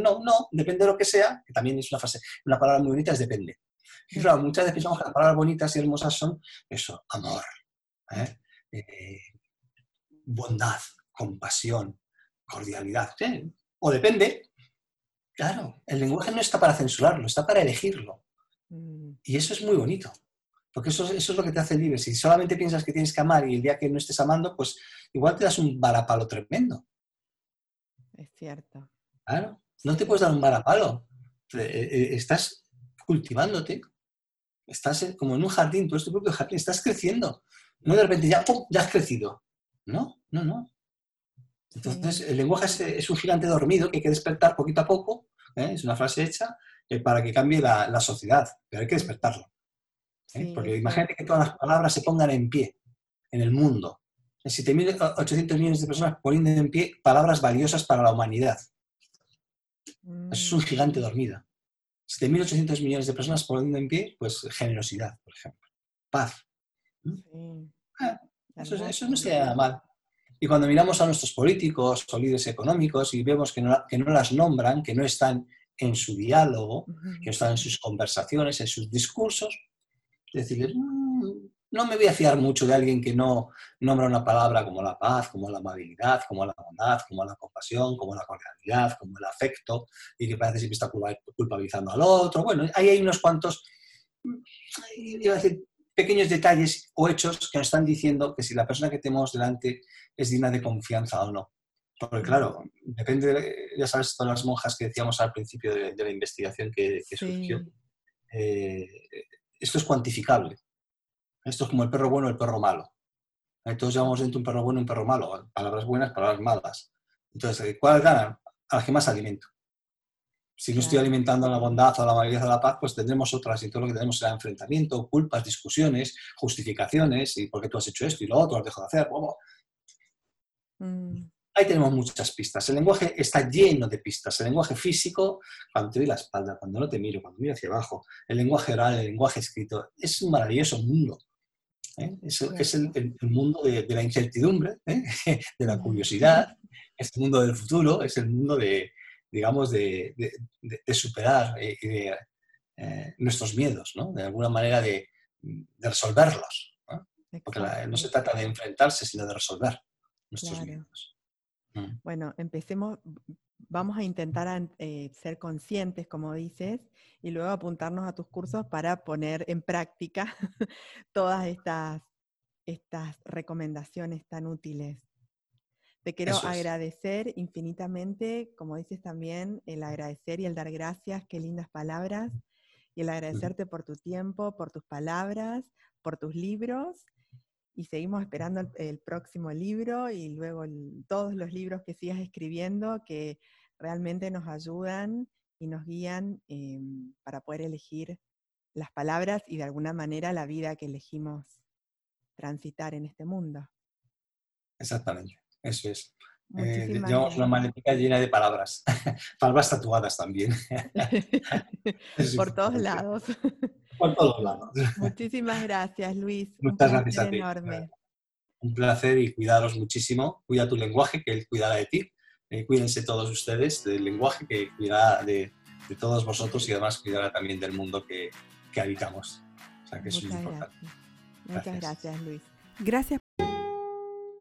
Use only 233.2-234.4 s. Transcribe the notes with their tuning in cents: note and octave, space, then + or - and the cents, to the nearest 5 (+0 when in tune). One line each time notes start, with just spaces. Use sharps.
G#4 -40